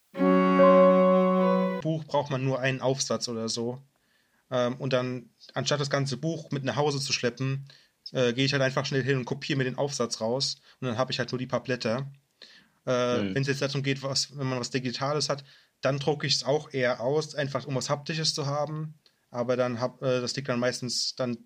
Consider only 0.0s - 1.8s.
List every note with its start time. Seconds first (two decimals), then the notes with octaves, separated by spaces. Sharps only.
0.16 F#3 C#4
0.59 C#5 C6
1.40 B4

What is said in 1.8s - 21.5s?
Buch braucht man nur einen Aufsatz oder so. Ähm, und dann, anstatt das ganze Buch mit nach Hause zu schleppen, äh, gehe ich halt einfach schnell hin und kopiere mir den Aufsatz raus und dann habe ich halt nur die paar Blätter. Äh, mhm. Wenn es jetzt darum geht, was, wenn man was Digitales hat, dann drucke ich es auch eher aus, einfach um was Haptisches zu haben. Aber dann hab, äh, das liegt dann meistens, dann